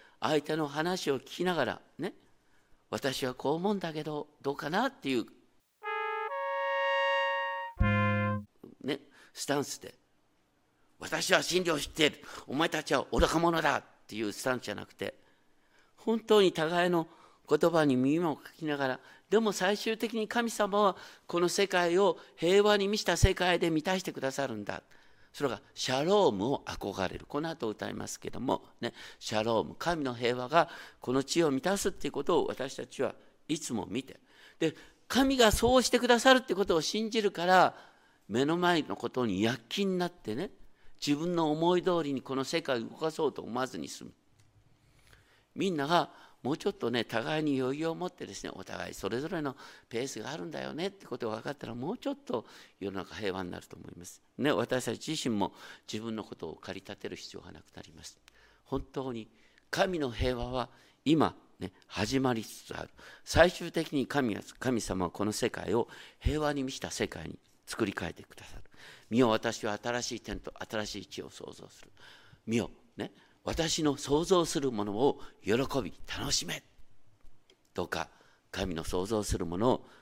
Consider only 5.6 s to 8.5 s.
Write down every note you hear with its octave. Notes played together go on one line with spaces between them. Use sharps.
G#4 A4
C#5 A#5
G#2 F4 C5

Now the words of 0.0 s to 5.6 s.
相手の話を聞きながらね私はこう思うんだけどどうかなっていう